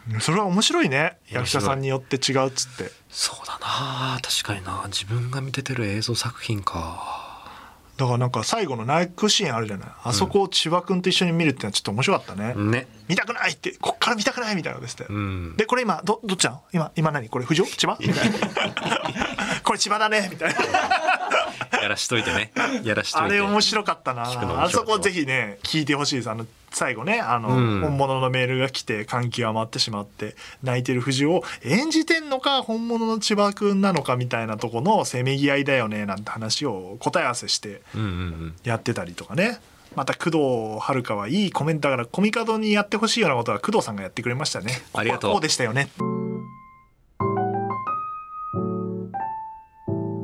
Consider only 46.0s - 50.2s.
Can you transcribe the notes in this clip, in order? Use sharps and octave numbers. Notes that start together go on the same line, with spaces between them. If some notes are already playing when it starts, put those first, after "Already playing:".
Already playing: C3 F#3 A3 C6
A2 G3 C6
F#5
G5
C6
D#6
A2 F#3 A3
G5
A5
A2 E3 G3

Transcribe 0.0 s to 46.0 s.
それは面白いね役者さんによって違うっつって。そうだな確かにな。自分が見ててる映像作品かだからなんか最後のナイクシーンあるじゃない？あそこを千葉君と一緒に見るってのはちょっと面白かったね、ね。見たくないってこっから見たくないみたいなのですって、ん。でこれ今どどっちなの？今今何？これ藤尾？千葉？みたいな。これ千葉だね？みたいなやらしといてね。やらしといて。あれ面白かったな。あそこぜひね聞いてほしいですあの最後ねあの、うん。本物のメールが来て感極まってしまって泣いてる藤尾を演じてんのか本物の千葉君なのかみたいなとこのせめぎ合いだよねなんて話を答え合わせしてうんうんうん。やってたりとかね。また工藤遥はいいコメントだからコミカドにやってほしいようなことは工藤さんがやってくれましたね。ありがとう。こうでしたよね。